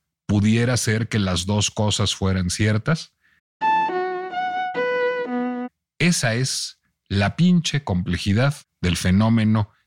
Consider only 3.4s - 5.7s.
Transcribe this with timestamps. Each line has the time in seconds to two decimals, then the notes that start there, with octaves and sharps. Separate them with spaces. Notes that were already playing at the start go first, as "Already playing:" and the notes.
3.61 A5
3.92 F#4
4.33 F#5
4.75 B4
5.29 B3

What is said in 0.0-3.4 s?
pudiera ser que las dos cosas fueran ciertas.